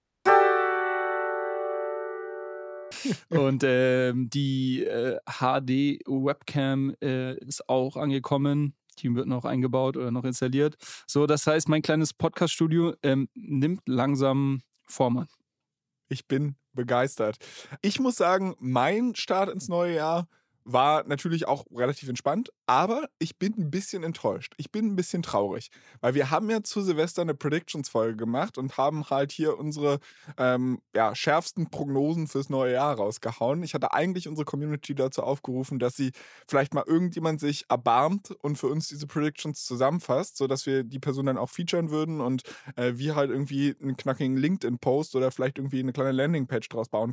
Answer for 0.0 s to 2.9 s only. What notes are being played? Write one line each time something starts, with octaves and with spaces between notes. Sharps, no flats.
F#4 G4 A4 D5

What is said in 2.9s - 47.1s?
Und ähm, die äh, HD-Webcam äh, ist auch angekommen. Team wird noch eingebaut oder noch installiert. So, das heißt, mein kleines Podcast-Studio ähm, nimmt langsam Form an. Ich bin begeistert. Ich muss sagen, mein Start ins neue Jahr war natürlich auch relativ entspannt, aber ich bin ein bisschen enttäuscht. Ich bin ein bisschen traurig, weil wir haben ja zu Silvester eine Predictions-Folge gemacht und haben halt hier unsere ähm, ja, schärfsten Prognosen fürs neue Jahr rausgehauen. Ich hatte eigentlich unsere Community dazu aufgerufen, dass sie vielleicht mal irgendjemand sich erbarmt und für uns diese Predictions zusammenfasst, sodass wir die Person dann auch featuren würden und äh, wir halt irgendwie einen knackigen LinkedIn-Post oder vielleicht irgendwie eine kleine Landingpage draus bauen